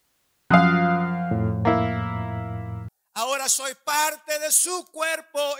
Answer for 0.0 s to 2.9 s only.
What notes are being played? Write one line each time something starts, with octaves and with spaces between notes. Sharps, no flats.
F#2 F3 F5 D#6 F#6
F2 A2
A#3 E4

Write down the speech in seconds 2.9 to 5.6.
Ahora soy parte de su cuerpo